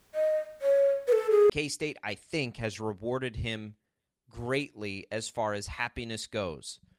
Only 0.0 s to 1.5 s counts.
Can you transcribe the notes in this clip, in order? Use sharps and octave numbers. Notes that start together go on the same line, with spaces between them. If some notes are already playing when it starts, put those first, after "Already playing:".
D#5
C#5
B4
A4
G#4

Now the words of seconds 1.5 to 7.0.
K State, I think, has rewarded him greatly as far as happiness goes.